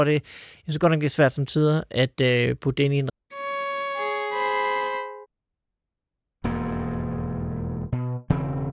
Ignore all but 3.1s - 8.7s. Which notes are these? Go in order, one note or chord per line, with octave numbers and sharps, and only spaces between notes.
C#5
G#4
C5 B5
E1 F2 G#2 A#3
B2
E1 C#3 E3 C4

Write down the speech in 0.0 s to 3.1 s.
det, jeg synes godt nok, det er svært som tider, at øh, putte det ind i en